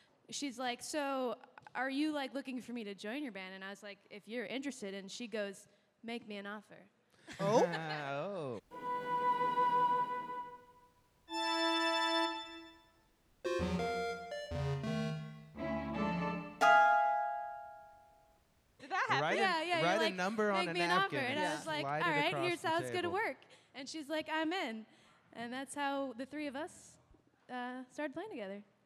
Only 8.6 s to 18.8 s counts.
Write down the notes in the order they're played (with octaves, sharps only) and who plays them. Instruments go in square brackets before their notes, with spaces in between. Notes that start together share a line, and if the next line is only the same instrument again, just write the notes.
[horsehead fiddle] B4 B5
[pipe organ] E4 A5 A6
[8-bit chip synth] F4 F#4 C5
E2 F3 F#3
A#4 F5
D5
E2 C#3
D#3 A3
[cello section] D2 C#4 E4
F3 G#3 D4 A4 D5
[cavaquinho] E5 F5 G#5 D#6